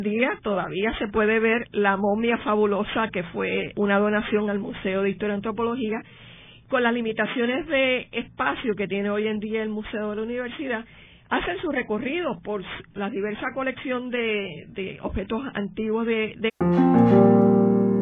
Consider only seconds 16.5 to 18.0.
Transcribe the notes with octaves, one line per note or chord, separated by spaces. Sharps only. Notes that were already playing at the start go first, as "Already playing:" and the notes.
F3
C4
A#2
G3